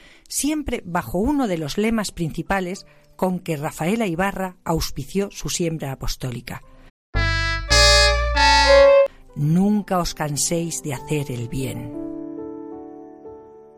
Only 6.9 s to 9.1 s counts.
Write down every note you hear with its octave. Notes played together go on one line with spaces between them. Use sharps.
G1 E4
A#1 G#4 D5
C#4 A5
C5 C#5